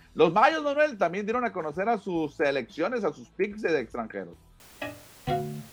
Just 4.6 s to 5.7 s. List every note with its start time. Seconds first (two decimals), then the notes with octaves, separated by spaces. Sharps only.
4.82 D4 D#5 G#5
5.27 D3 A3 B3 F#4 F5